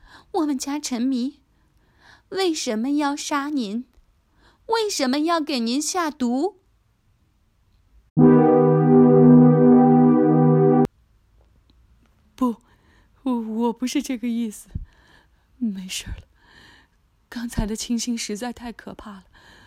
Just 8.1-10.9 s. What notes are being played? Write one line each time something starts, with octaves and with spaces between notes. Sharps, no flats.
D#3 B3 G4